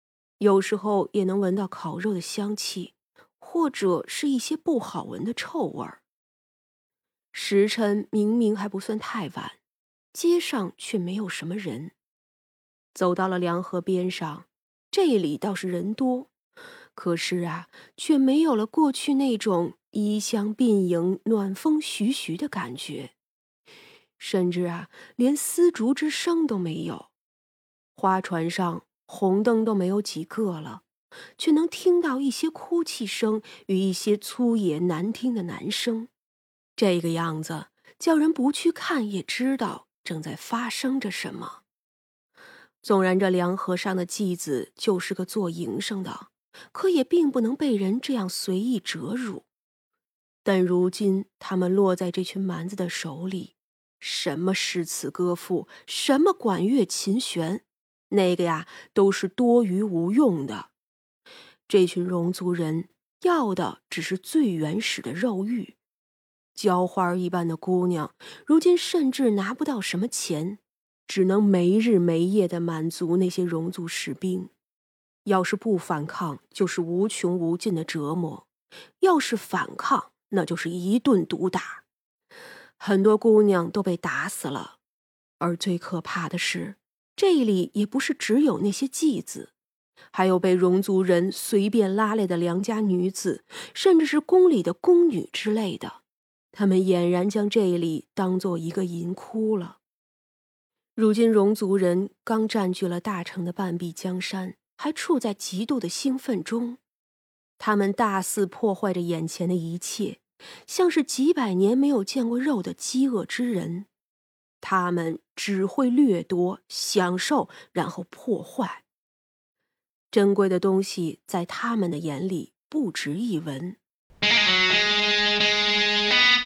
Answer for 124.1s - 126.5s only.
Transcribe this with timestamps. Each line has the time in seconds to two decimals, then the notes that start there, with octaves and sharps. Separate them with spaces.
124.23 G#3
124.30 A#3
124.37 G#3
124.47 F#3
124.70 G#3
125.40 G#3
126.11 B3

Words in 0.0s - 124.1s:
有时候也能闻到烤肉的香气，或者是一些不好闻的臭味儿。时辰明明还不算太晚，街上却没有什么人。走到了凉河边上，这里倒是人多。可是啊，却没有了过去那种衣香鬓影、暖风徐徐的感觉，甚至啊，连丝竹之声都没有。花船上红灯都没有几个了，却能听到一些哭泣声与一些粗野难听的男声。这个样子，叫人不去看也知道正在发生着什么。纵然这梁河上的妓子就是个做营生的。可也并不能被人这样随意折辱，但如今他们落在这群蛮子的手里，什么诗词歌赋，什么管乐琴弦，那个呀都是多余无用的。这群戎族人要的只是最原始的肉欲，浇花一般的姑娘，如今甚至拿不到什么钱，只能没日没夜的满足那些戎族士兵。要是不反抗，就是无穷无尽的折磨；要是反抗，那就是一顿毒打。很多姑娘都被打死了，而最可怕的是，这里也不是只有那些妓子，还有被戎族人随便拉来的良家女子，甚至是宫里的宫女之类的。他们俨然将这里当做一个银窟了。如今，戎族人刚占据了大城的半壁江山。还处在极度的兴奋中，他们大肆破坏着眼前的一切，像是几百年没有见过肉的饥饿之人。他们只会掠夺、享受，然后破坏。珍贵的东西在他们的眼里不值一文，